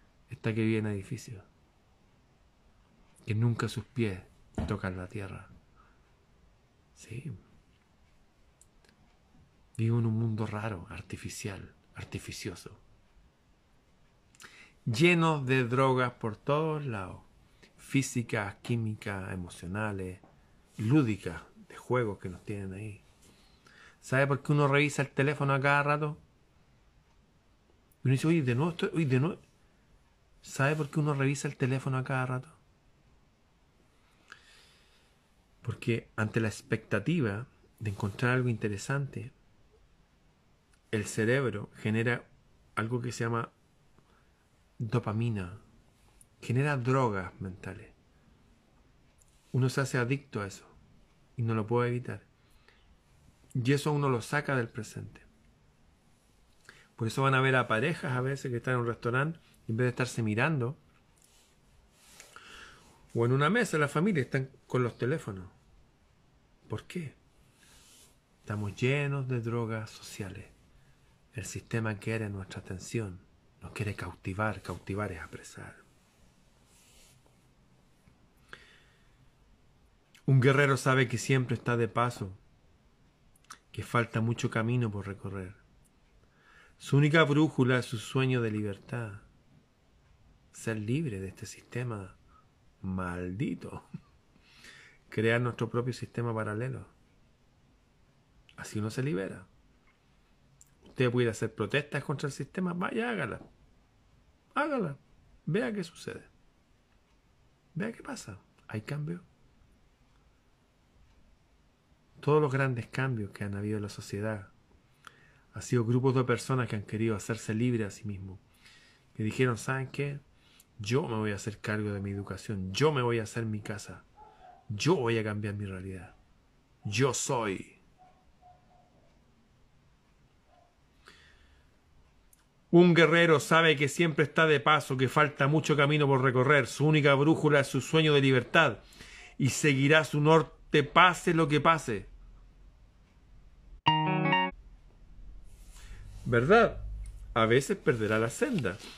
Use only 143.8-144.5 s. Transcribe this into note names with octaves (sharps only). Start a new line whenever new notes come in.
D#3 A#5
F#3
C#4
A#5